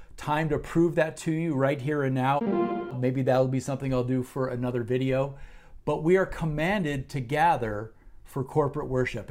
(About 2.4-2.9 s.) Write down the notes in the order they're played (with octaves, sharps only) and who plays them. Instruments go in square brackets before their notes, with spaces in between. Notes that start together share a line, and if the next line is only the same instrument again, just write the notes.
[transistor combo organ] A#3
G3
F4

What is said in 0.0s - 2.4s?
time to prove that to you right here and now.